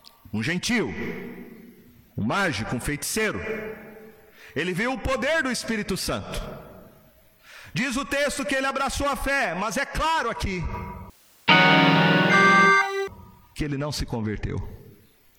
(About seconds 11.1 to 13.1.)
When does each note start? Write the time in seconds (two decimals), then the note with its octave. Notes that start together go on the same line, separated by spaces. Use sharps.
11.49 D#3 F3 G3 C#4 A#4 D#5 F#5
12.30 G4 D6 G6 B6 C7